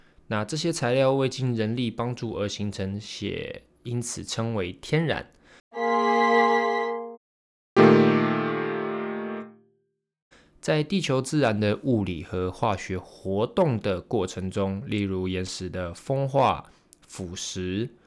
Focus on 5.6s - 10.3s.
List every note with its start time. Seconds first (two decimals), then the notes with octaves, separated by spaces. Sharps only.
5.76 A#3 G#4 C6 B6
7.77 A#2 D#3 A3 F4 G4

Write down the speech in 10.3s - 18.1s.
在地球自然的物理和化学活动的过程中，例如岩石的风化、腐蚀、